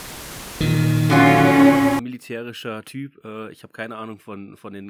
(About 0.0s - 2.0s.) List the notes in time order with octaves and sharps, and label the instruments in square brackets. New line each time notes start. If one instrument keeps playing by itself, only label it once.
[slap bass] A#2 D#3
[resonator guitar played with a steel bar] D3 F#3 F4 [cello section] C#4